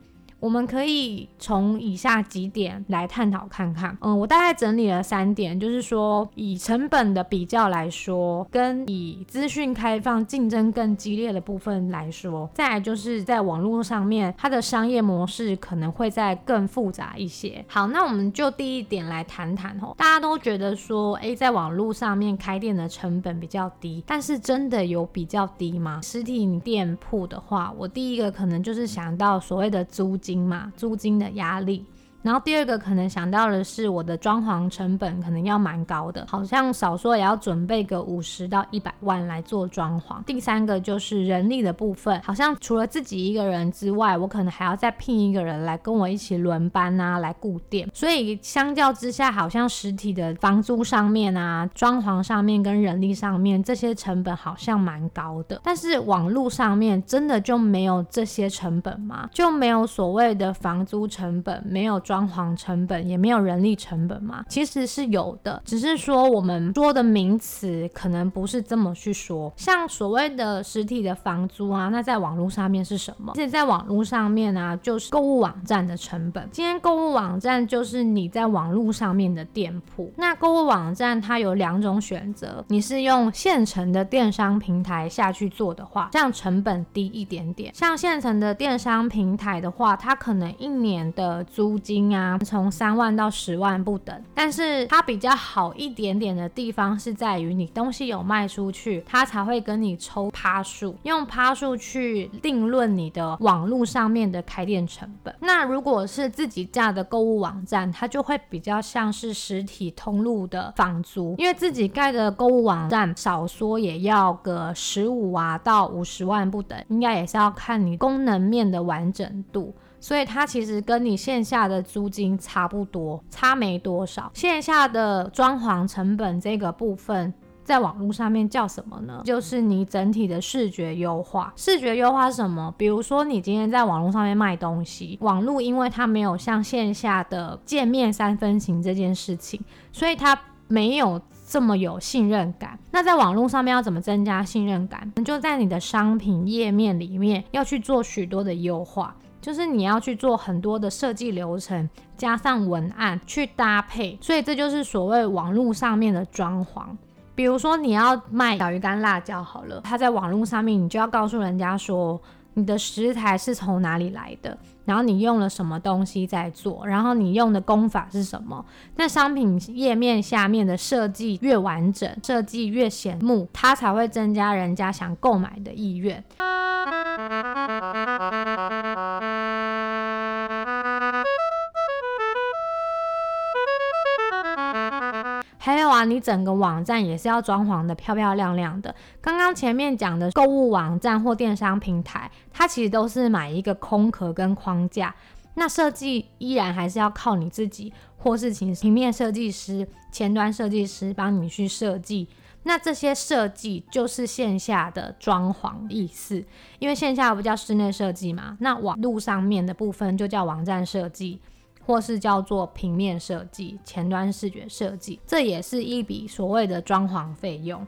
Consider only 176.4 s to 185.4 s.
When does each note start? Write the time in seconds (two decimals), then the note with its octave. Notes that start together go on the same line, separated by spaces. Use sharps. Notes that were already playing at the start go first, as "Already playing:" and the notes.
Already playing: F#4
176.86 C#4
176.91 E4
177.04 E4
177.17 A3
177.29 A3
177.43 B3
177.54 C#4
177.68 A3
177.81 F#3
177.93 A3
178.06 B3
178.19 F#3
178.31 A3
178.45 A3
178.56 F#3
178.69 A3
178.82 A3
178.95 F#3
179.20 A3
180.48 A3
180.65 B3
180.83 B3
181.00 B3
181.12 B3
181.24 C#5
181.38 E5
181.51 E5
181.76 E5
181.88 C#5
182.01 B4
182.19 A4
182.35 B4
182.53 E5
183.54 B4
183.66 C#5
183.79 C#5
183.92 E5
184.05 C#5
184.18 A4
184.31 F#4
184.43 E4
184.56 C#4
184.73 A3
184.91 C#4
185.00 B3
185.12 A3
185.23 B3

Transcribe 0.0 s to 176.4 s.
我们可以从以下几点来探讨看看。嗯，我大概整理了三点，就是说以成本的比较来说，跟以资讯开放、竞争更激烈的部分来说，再来就是在网络上面，它的商业模式可能会再更复杂一些。好，那我们就第一点来谈谈哦。大家都觉得说，诶，在网络上面开店的成本比较低，但是真的有比较低吗？实体店铺的话，我第一个可能就是想到所谓的租金。嘛，租金的压力。然后第二个可能想到的是，我的装潢成本可能要蛮高的，好像少说也要准备个五十到一百万来做装潢。第三个就是人力的部分，好像除了自己一个人之外，我可能还要再聘一个人来跟我一起轮班啊，来顾店。所以相较之下，好像实体的房租上面啊、装潢上面跟人力上面这些成本好像蛮高的。但是网络上面真的就没有这些成本吗？就没有所谓的房租成本，没有装。装潢成本也没有人力成本嘛，其实是有的，只是说我们说的名词可能不是这么去说。像所谓的实体的房租啊，那在网络上面是什么？其实在网络上面啊，就是购物网站的成本。今天购物网站就是你在网络上面的店铺。那购物网站它有两种选择，你是用现成的电商平台下去做的话，这样成本低一点点。像现成的电商平台的话，它可能一年的租金。啊，从三万到十万不等，但是它比较好一点点的地方是在于，你东西有卖出去，它才会跟你抽趴数，用趴数去定论你的网络上面的开店成本。那如果是自己架的购物网站，它就会比较像是实体通路的房租，因为自己盖的购物网站少说也要个十五啊到五十万不等，应该也是要看你功能面的完整度。所以它其实跟你线下的租金差不多，差没多少。线下的装潢成本这个部分，在网络上面叫什么呢？就是你整体的视觉优化。视觉优化是什么？比如说你今天在网络上面卖东西，网络因为它没有像线下的见面三分情这件事情，所以它没有这么有信任感。那在网络上面要怎么增加信任感？你就在你的商品页面里面要去做许多的优化。就是你要去做很多的设计流程，加上文案去搭配，所以这就是所谓网络上面的装潢。比如说你要卖小鱼干辣椒好了，它在网络上面你就要告诉人家说你的食材是从哪里来的，然后你用了什么东西在做，然后你用的工法是什么。那商品页面下面的设计越完整，设计越显目，它才会增加人家想购买的意愿。